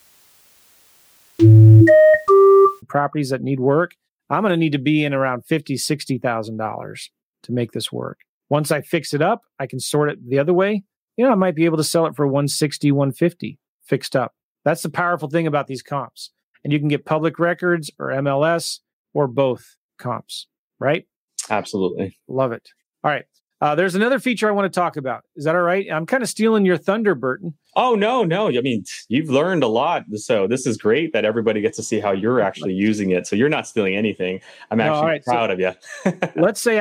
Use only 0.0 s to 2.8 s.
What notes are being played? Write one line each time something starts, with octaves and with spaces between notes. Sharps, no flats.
A2
D#5
G4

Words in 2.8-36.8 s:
properties that need work. I'm going to need to be in around 50, $60,000 to make this work. Once I fix it up, I can sort it the other way. You know, I might be able to sell it for 160, 150 fixed up. That's the powerful thing about these comps and you can get public records or MLS or both comps, right? Absolutely. Love it. All right. Uh, there's another feature I want to talk about. Is that all right? I'm kind of stealing your thunder, Burton. Oh no, no. I mean, you've learned a lot, so this is great that everybody gets to see how you're actually using it. So you're not stealing anything. I'm actually right, proud so of you. let's say